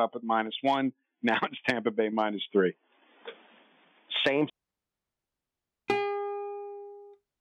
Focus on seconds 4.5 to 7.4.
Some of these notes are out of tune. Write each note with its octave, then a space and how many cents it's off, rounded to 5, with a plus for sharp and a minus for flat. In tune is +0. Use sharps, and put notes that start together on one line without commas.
G#4 -40